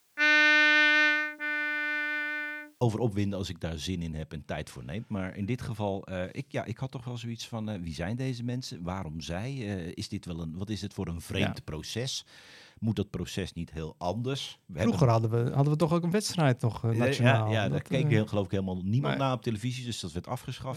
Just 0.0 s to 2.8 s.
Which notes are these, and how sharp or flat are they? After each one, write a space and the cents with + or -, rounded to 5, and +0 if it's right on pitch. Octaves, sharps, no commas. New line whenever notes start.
D4 +45
D4 +30